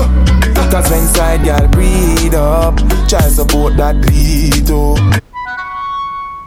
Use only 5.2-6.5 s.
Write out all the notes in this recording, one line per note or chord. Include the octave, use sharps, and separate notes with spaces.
B5
F#5
C#6